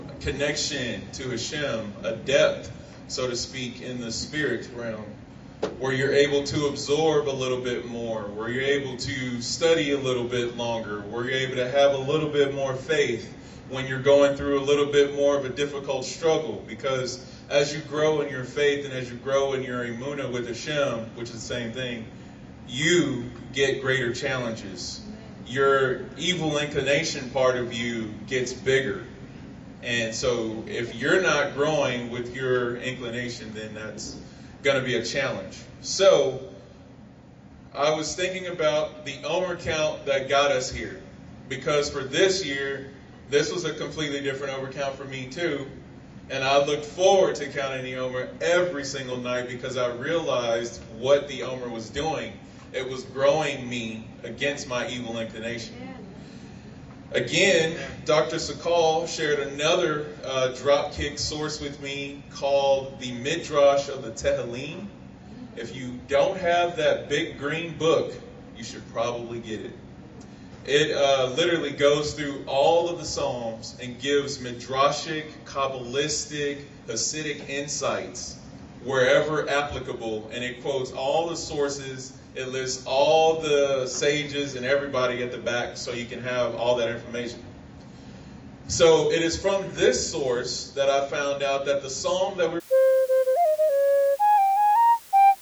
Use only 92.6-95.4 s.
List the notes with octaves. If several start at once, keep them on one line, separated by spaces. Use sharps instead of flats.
C5
C5
C5
F5
D#5
D#5
C#5
G#5
G5
G#5
A#5
G5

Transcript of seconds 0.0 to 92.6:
connection to Hashem, a depth, so to speak, in the spirit realm, where you're able to absorb a little bit more, where you're able to study a little bit longer, where you're able to have a little bit more faith when you're going through a little bit more of a difficult struggle. Because as you grow in your faith and as you grow in your emunah with Hashem, which is the same thing, you get greater challenges. Your evil inclination part of you gets bigger. And so if you're not growing with your inclination, then that's going to be a challenge. So I was thinking about the Omer count that got us here. Because for this year, this was a completely different Omer count for me too. And I looked forward to counting the Omer every single night because I realized what the Omer was doing it was growing me against my evil inclination. Again, Dr. Sakal shared another uh, dropkick source with me called the Midrash of the Tehillim. If you don't have that big green book, you should probably get it. It uh, literally goes through all of the Psalms and gives midrashic, kabbalistic, Hasidic insights wherever applicable, and it quotes all the sources it lists all the sages and everybody at the back so you can have all that information. So it is from this source that I found out that the psalm that we